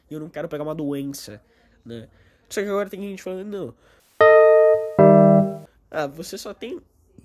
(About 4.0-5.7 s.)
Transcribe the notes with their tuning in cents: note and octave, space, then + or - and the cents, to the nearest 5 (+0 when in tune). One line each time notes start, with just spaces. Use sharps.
A4 +20 D#5 +0
D#3 +0 G3 +0 E5 +25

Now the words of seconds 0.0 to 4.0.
E eu não quero pegar uma doença, né? Só que agora tem gente falando, não,